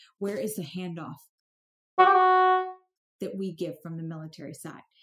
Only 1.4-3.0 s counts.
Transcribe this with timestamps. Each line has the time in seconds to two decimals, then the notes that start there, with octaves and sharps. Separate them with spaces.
1.99 F#4
2.06 G4
2.14 F#4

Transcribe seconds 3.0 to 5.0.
that we give from the military side?